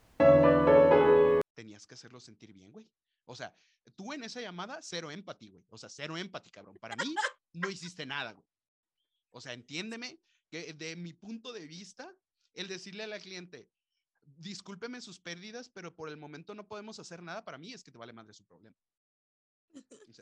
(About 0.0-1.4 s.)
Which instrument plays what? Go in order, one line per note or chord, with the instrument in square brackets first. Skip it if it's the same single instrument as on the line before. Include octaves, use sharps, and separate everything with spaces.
[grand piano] E2 D3 C#5 E5
B4 D5
A4 C#5
G#4 B4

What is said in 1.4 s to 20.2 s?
Tenías que hacerlo sentir bien, güey. O sea, tú en esa llamada, cero empatía, güey. O sea, cero empatía, cabrón. Para mí, no hiciste nada, güey. O sea, entiéndeme que de mi punto de vista, el decirle a la cliente, discúlpeme sus pérdidas, pero por el momento no podemos hacer nada, para mí es que te vale madre su problema.